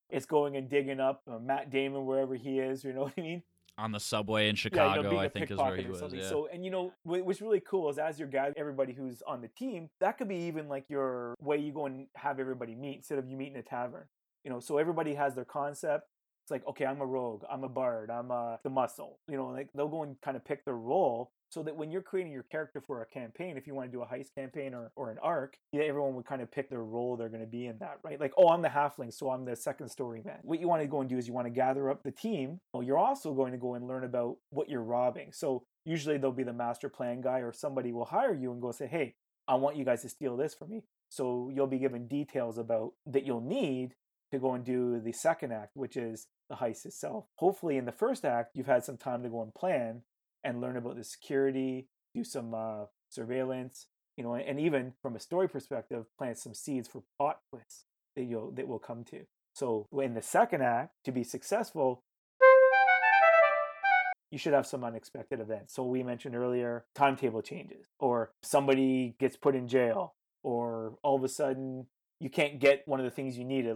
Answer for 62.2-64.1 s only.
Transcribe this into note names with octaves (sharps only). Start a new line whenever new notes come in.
C5
G5
F#5
A5
G5
E5
E5
D5
G5
F#5